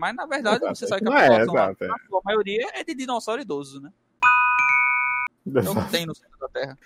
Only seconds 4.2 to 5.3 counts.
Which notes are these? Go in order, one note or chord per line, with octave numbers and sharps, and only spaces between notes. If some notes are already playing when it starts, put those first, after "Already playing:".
B5 D#6 F#6 D#7
D7
C#7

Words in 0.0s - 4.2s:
Mas, na verdade, Exato, você sabe que a não é, população, exato, é. na sua maioria, é de dinossauro idoso, né?